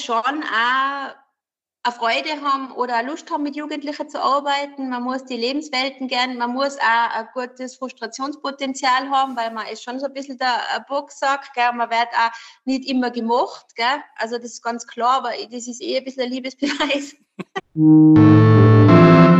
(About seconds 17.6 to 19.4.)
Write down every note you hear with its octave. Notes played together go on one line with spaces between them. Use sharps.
D#3
A2
G2
E3 F3 C4